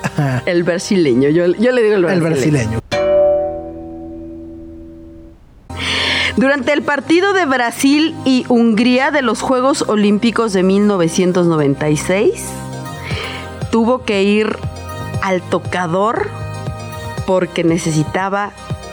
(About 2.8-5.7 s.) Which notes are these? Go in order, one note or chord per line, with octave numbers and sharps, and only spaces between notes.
E2 F#4 D5